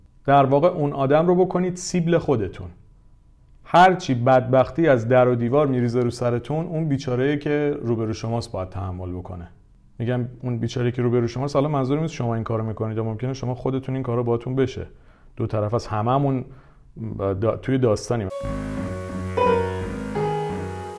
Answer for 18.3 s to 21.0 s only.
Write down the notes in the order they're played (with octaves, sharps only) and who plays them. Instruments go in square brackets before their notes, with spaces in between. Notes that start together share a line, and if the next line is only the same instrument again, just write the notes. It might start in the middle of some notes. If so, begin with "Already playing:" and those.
Already playing: [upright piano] C#5
[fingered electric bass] G#1
F#2
F#2
[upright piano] B4
[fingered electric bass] F#2 [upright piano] A#4
[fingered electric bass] G#1
[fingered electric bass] D#3 [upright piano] G#4
[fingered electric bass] F#2